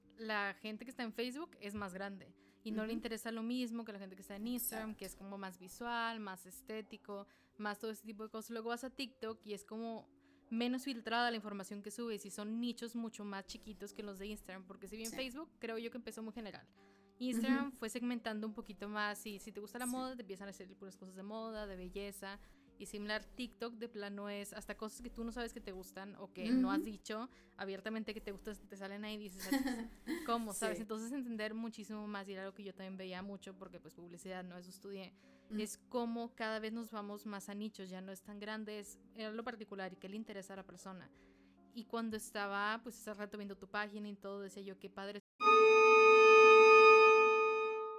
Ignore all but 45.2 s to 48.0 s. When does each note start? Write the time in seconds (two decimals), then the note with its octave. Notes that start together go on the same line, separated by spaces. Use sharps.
45.41 A4 D#6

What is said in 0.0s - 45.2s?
la gente que está en Facebook es más grande y no le interesa lo mismo que la gente que está en Instagram, que es como más visual, más estético, más todo ese tipo de cosas. Luego vas a TikTok y es como menos filtrada la información que subes y son nichos mucho más chiquitos que los de Instagram, porque si bien Facebook creo yo que empezó muy general. Instagram fue segmentando un poquito más y si te gusta la moda te empiezan a hacer puras cosas de moda, de belleza y similar, TikTok de plano es hasta cosas que tú no sabes que te gustan o que no has dicho abiertamente que te gustan, te salen ahí y dices, ¿cómo? ¿Sabes? Entonces entender muchísimo más y era algo que yo también veía mucho porque pues publicidad no es estudié, es como cada vez nos vamos más a nichos, ya no es tan grande, es era lo particular y que le interesa a la persona. Y cuando estaba pues ese rato viendo tu página y todo, decía yo, qué padre